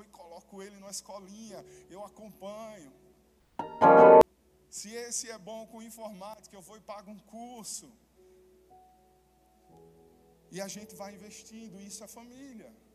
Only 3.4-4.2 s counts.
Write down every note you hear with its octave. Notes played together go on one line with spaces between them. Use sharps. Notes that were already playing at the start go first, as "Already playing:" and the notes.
A#5
D#3 F3 G3 C#4
B3 F#4 A4 B4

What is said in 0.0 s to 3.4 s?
e coloco ele numa escolinha, eu acompanho.